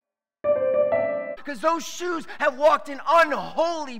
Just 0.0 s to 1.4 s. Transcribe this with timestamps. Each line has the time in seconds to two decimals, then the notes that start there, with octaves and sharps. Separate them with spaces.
0.44 D5
0.56 C5
0.74 D5
0.92 E5